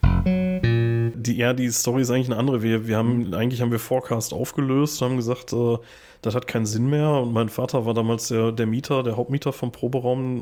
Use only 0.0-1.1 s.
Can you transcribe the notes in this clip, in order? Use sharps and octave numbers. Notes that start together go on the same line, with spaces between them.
F1
F#3
A#2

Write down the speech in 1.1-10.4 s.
die, ja, die Story ist eigentlich eine andere. Wir, wir haben, eigentlich haben wir Forecast aufgelöst, haben gesagt, äh, das hat keinen Sinn mehr. Und mein Vater war damals der, der Mieter, der Hauptmieter vom Proberaum.